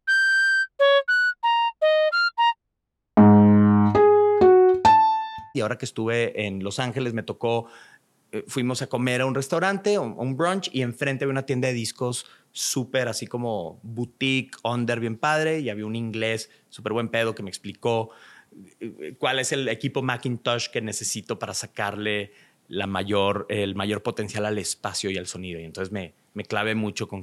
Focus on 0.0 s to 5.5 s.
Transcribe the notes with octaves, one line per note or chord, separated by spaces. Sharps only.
G6
C#5
F#6
A#5
D#5
F6
A#5
G#2
G#4
F#4
A5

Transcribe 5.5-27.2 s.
Y ahora que estuve en Los Ángeles, me tocó, eh, fuimos a comer a un restaurante, un, un brunch, y enfrente había una tienda de discos súper así como boutique, under, bien padre, y había un inglés súper buen pedo que me explicó eh, cuál es el equipo Macintosh que necesito para sacarle la mayor, el mayor potencial al espacio y al sonido. Y entonces me, me clave mucho con...